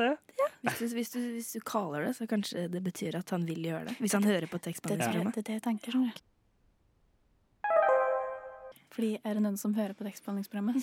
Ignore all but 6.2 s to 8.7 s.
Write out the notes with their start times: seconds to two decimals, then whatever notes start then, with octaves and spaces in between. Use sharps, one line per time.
7.64 G#5
7.70 E5
7.76 D#5
7.82 G5
7.89 C5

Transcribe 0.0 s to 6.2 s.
det. Hvis du, hvis, du, hvis du kaller det, så kanskje det betyr at han vil gjøre det. Hvis han hører på Det er det, det, er det jeg tenker.